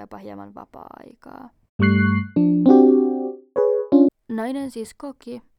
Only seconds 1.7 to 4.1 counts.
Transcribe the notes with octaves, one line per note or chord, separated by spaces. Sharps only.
G2 G3 A3 C#6 F#6 C7
F3 D4
C4 D4 F#4 G4
G#4 B4 C#5
C#4 D4 F4